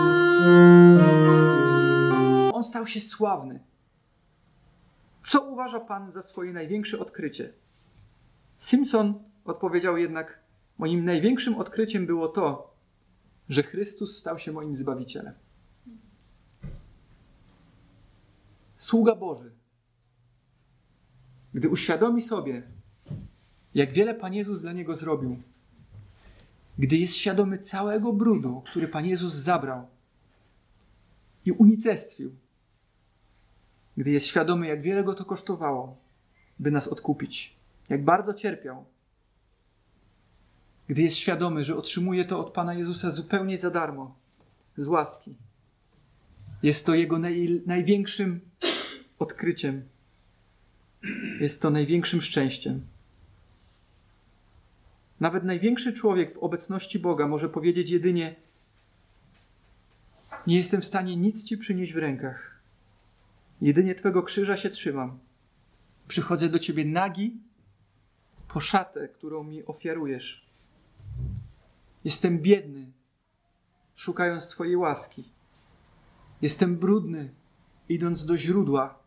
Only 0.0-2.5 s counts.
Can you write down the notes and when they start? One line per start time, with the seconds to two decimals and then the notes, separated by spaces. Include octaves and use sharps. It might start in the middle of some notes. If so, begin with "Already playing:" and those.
Already playing: D#3 F4
0.40 F3
0.96 D#3 D#4
1.25 F4
1.54 C#3
1.82 C#3
2.10 C3 G4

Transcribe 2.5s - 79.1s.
on stał się sławny. Co uważa pan za swoje największe odkrycie? Simpson odpowiedział jednak: Moim największym odkryciem było to, że Chrystus stał się moim zbawicielem. Sługa Boży, gdy uświadomi sobie, jak wiele Pan Jezus dla niego zrobił, gdy jest świadomy całego brudu, który Pan Jezus zabrał i unicestwił, gdy jest świadomy, jak wiele go to kosztowało, by nas odkupić, jak bardzo cierpiał, gdy jest świadomy, że otrzymuje to od Pana Jezusa zupełnie za darmo, z łaski. Jest to jego naj, największym odkryciem. Jest to największym szczęściem. Nawet największy człowiek w obecności Boga może powiedzieć jedynie: Nie jestem w stanie nic ci przynieść w rękach. Jedynie Twego krzyża się trzymam. Przychodzę do Ciebie nagi po szatę, którą mi ofiarujesz. Jestem biedny, szukając Twojej łaski. Jestem brudny, idąc do źródła,